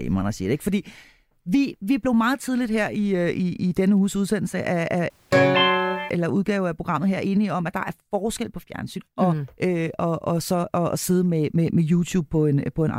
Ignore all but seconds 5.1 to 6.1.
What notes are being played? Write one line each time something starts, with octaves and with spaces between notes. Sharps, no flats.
C#3 F#3
D5 A5 C6